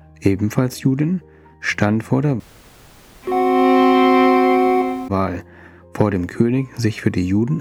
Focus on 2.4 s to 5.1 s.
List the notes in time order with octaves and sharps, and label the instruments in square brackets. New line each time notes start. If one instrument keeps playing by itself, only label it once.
[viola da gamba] C4 [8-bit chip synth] F#4 F#5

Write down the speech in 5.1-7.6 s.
Wahl, vor dem König sich für die Juden